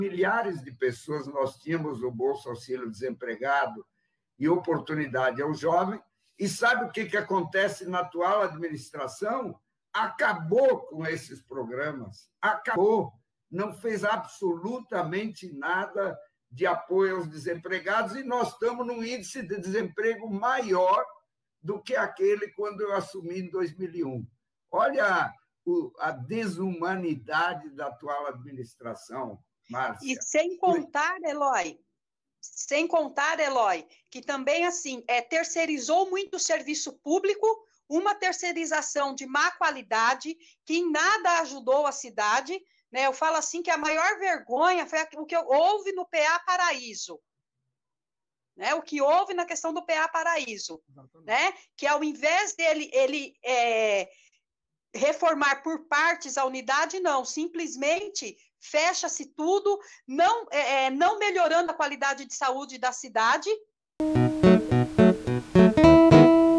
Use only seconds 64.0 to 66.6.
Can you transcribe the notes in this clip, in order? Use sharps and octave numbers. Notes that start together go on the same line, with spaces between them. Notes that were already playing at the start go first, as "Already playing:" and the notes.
Already playing: D#4
B2
F#3 A3
B2
F#3 A3
B2
F#3 A3
D#4
D#2 E4
D#3 G#3 B3 E4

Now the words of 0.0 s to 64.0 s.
milhares de pessoas nós tínhamos o Bolsa Auxílio Desempregado e oportunidade ao jovem. E sabe o que, que acontece na atual administração? Acabou com esses programas, acabou, não fez absolutamente nada de apoio aos desempregados e nós estamos num índice de desemprego maior do que aquele quando eu assumi em 2001. Olha a desumanidade da atual administração, Márcia. E sem contar, Eloy, sem contar, Eloy, que também, assim, é, terceirizou muito o serviço público, uma terceirização de má qualidade, que em nada ajudou a cidade, né? Eu falo assim que a maior vergonha foi o que houve no PA Paraíso, né? O que houve na questão do PA Paraíso, né? Que ao invés dele ele é, reformar por partes a unidade, não, simplesmente fecha-se tudo, não, é, é, não melhorando a qualidade de saúde da cidade,